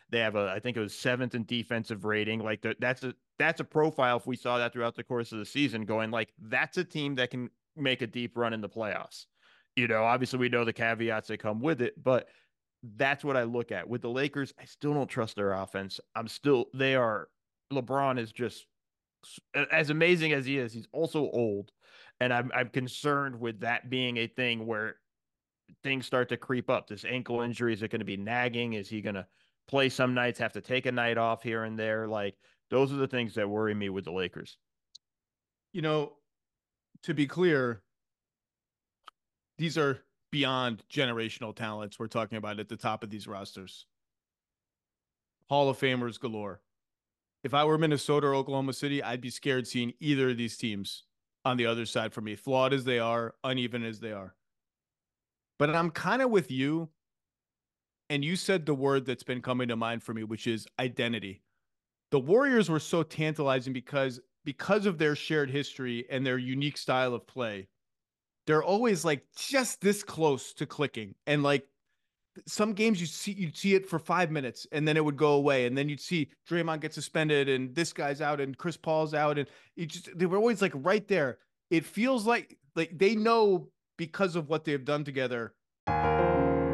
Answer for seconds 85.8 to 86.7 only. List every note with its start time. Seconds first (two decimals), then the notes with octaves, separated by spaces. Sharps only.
85.87 D#2 G#5
86.03 D#2 A#4
86.18 F3 C5
86.34 C#3